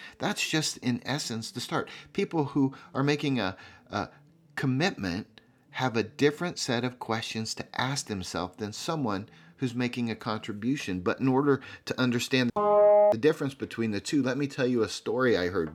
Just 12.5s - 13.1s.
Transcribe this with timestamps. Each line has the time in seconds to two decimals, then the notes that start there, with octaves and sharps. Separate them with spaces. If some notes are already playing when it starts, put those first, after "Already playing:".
12.56 G#3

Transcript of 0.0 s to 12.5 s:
That's just, in essence, the start. People who are making a, a commitment have a different set of questions to ask themselves than someone who's making a contribution. But in order to understand